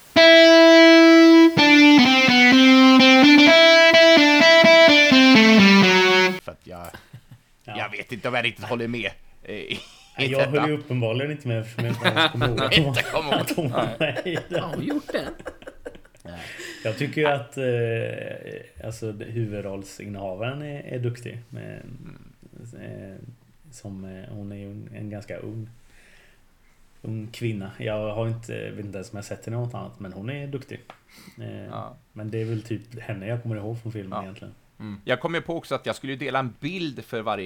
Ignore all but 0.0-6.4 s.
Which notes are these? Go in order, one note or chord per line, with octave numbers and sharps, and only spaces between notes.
E4
D4
B3
C4
B3
C4
C4
D4
D4
E4
E4
D4
E4
E4
D4
C4
A3
G3
F#3